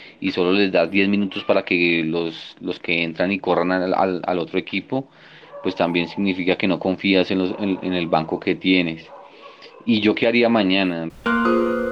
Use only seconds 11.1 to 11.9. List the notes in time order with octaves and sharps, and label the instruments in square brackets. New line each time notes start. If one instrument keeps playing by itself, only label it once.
[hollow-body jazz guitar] A#3 [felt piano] C6 F#6
[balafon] F4 G#4 [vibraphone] B4 C5 [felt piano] D#6